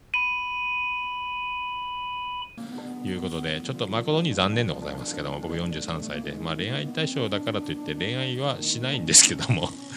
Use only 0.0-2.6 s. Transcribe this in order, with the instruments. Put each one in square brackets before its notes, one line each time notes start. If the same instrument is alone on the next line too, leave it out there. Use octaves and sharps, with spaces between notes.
[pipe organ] B5 [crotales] D#7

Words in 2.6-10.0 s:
いうことでちょっと誠に残念でございますけども僕43歳で、まあ、恋愛対象だからといって恋愛はしないんですけども、